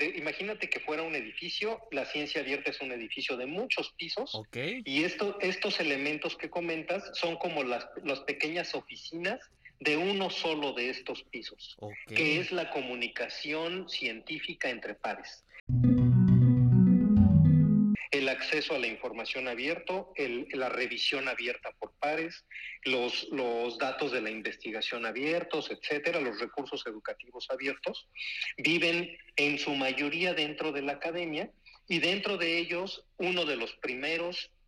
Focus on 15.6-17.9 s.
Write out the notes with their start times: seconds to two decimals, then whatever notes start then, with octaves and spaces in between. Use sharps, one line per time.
15.69 B2
15.84 B3
15.97 B2
16.12 F#3
16.28 B2
16.42 B3
16.56 B2
16.72 F#3
16.87 B3
17.01 G#3
17.16 F#2
17.30 D#3
17.45 B3
17.60 G#3